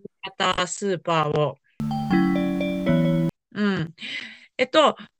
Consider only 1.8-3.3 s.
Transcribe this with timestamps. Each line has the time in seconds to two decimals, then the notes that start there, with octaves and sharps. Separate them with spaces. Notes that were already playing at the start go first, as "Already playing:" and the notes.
Already playing: D3 A3
1.91 G5
2.11 F#3 C#4 E4 G5
2.36 D5
2.61 D5
2.86 E3 B3 E4 C#5
3.05 C#5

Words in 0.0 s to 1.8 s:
またスーパーを。